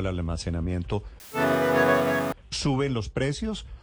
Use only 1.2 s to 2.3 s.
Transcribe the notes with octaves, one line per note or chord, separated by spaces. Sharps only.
F#2 C#3 E3 B3 A4
B4
C#5
C#5
C#5